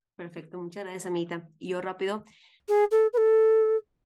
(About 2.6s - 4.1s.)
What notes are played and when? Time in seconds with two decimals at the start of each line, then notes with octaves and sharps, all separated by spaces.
2.69 G#4
2.91 A4
3.13 B4
3.17 A4